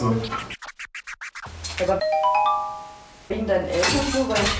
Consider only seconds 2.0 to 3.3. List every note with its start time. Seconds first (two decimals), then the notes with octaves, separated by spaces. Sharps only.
2.01 D#5
2.12 G5
2.23 B5
2.35 G#5
2.46 D6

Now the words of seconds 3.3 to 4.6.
wegen deinen Eltern so, weil ich